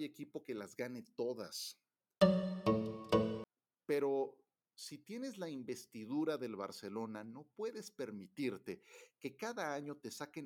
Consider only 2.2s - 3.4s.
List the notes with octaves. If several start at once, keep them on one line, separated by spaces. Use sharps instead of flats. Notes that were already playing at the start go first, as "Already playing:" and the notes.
F#3 D5
A2
A2 B4